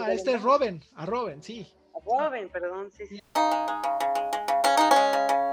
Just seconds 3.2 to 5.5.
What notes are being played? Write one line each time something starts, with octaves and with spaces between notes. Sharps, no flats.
C#3 D#4
G#3
G#3
C#3
C#3
G#3
G#3
C#3
C#3 C#4
G#3 D#4
C#4
G#3
C#3
C#3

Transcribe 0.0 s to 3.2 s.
este es Robin, a Robin, sí. A Robin, perdón, sí, sí.